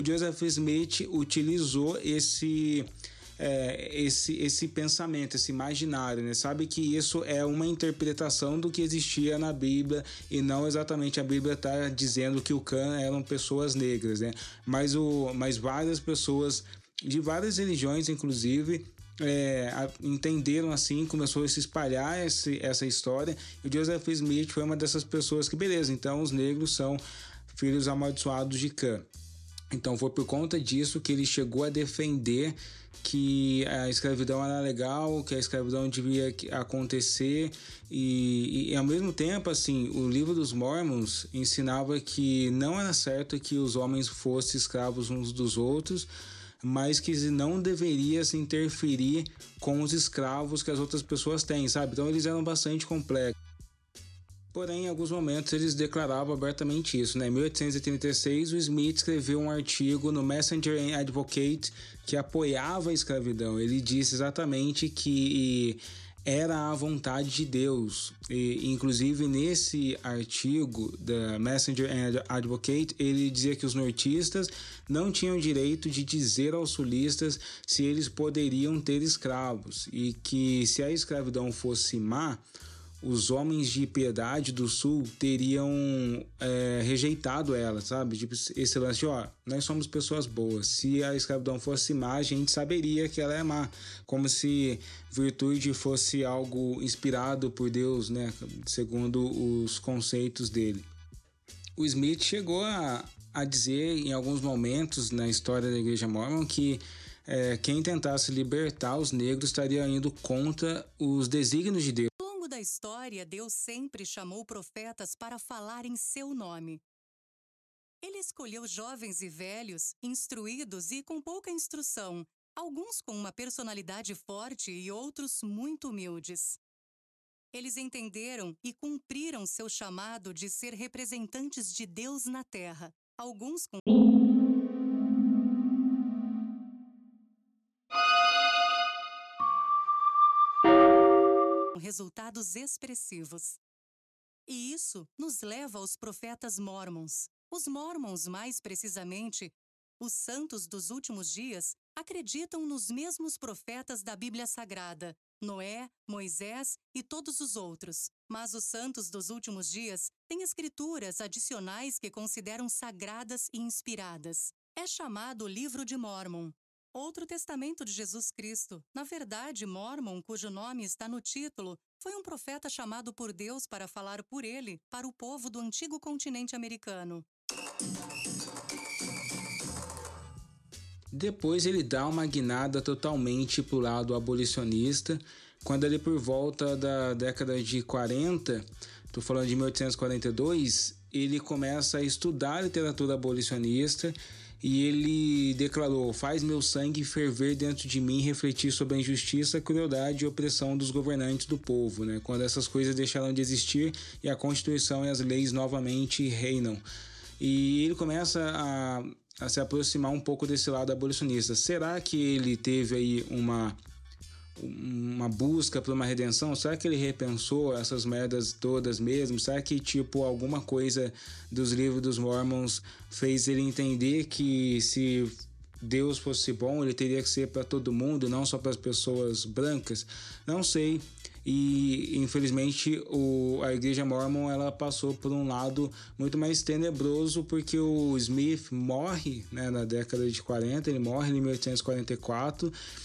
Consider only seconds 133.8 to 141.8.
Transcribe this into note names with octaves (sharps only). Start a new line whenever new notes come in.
G#3 A3 B3 C4
F5 D#6 F#6
C#6 D6
E4 G4 C#5 F5 A#5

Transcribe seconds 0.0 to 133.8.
Joseph Smith utilizou esse. É, esse, esse pensamento, esse imaginário, né? Sabe que isso é uma interpretação do que existia na Bíblia e não exatamente a Bíblia está dizendo que o Cã eram pessoas negras, né? Mas, o, mas várias pessoas de várias religiões, inclusive, é, entenderam assim, começou a se espalhar esse, essa história. E Joseph Smith foi uma dessas pessoas que, beleza, então os negros são filhos amaldiçoados de Cã. Então foi por conta disso que ele chegou a defender que a escravidão era legal, que a escravidão devia acontecer e, e, ao mesmo tempo assim o livro dos Mormons ensinava que não era certo que os homens fossem escravos uns dos outros, mas que não deveria se interferir com os escravos que as outras pessoas têm, sabe? Então eles eram bastante complexos. Porém, em alguns momentos eles declaravam abertamente isso. Né? Em 1836, o Smith escreveu um artigo no Messenger Advocate que apoiava a escravidão. Ele disse exatamente que era a vontade de Deus. E, inclusive, nesse artigo da Messenger and Advocate, ele dizia que os nortistas não tinham direito de dizer aos sulistas se eles poderiam ter escravos e que se a escravidão fosse má, os homens de piedade do sul teriam é, rejeitado ela, sabe? Tipo, esse lance, ó, nós somos pessoas boas. Se a escravidão fosse má, a gente saberia que ela é má. Como se virtude fosse algo inspirado por Deus, né? Segundo os conceitos dele. O Smith chegou a, a dizer em alguns momentos na história da Igreja Mormon que é, quem tentasse libertar os negros estaria indo contra os desígnios de Deus da história, Deus sempre chamou profetas para falar em seu nome. Ele escolheu jovens e velhos, instruídos e com pouca instrução, alguns com uma personalidade forte e outros muito humildes. Eles entenderam e cumpriram seu chamado de ser representantes de Deus na Terra, alguns com